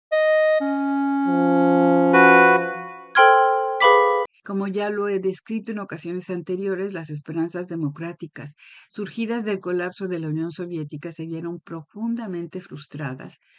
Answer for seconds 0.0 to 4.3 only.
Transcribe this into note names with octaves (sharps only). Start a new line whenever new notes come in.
D#5
C#4
F3
F#4 B4
A4 C5 G5 C6 F6 G#6
G#4 B4 F5 B5 D6 B6